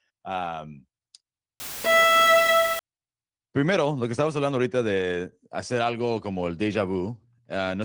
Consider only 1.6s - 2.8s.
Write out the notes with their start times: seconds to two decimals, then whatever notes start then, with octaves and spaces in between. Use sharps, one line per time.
1.86 E5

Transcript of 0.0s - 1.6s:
Am,